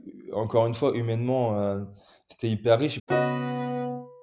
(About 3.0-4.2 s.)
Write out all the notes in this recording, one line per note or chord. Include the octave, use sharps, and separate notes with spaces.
C#3 B3 F#4 B4 D#5